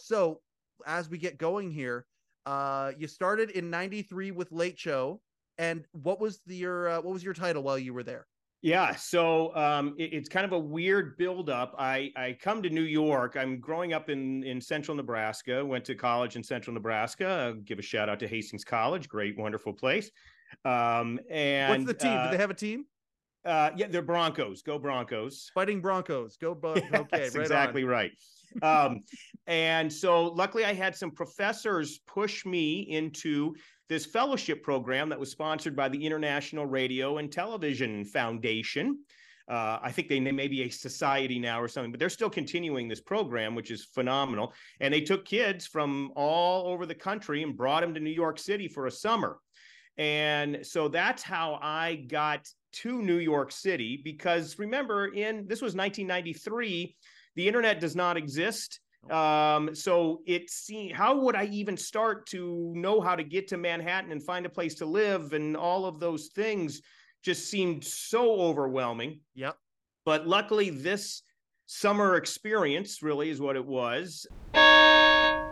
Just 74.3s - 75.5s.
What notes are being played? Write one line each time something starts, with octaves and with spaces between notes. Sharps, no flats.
D#4 C#5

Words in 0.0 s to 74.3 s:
So as we get going here, uh, you started in 93 with late show. And what was the, your, uh, what was your title while you were there? Yeah, so um, it, it's kind of a weird buildup. I I come to New York. I'm growing up in in Central Nebraska. Went to college in Central Nebraska. I'll give a shout out to Hastings College, great, wonderful place. Um, and what's the team? Uh, Do they have a team? Uh, yeah, they're Broncos. Go Broncos. Fighting Broncos. Go. Bo- okay, right exactly on. right. Um, and so, luckily, I had some professors push me into this fellowship program that was sponsored by the International Radio and Television Foundation. Uh, I think they may be a society now or something, but they're still continuing this program, which is phenomenal. And they took kids from all over the country and brought them to New York City for a summer. And so that's how I got to New York City because remember, in this was 1993, the internet does not exist. Um, so it seemed how would I even start to know how to get to Manhattan and find a place to live and all of those things just seemed so overwhelming. Yep. But luckily, this summer experience really is what it was.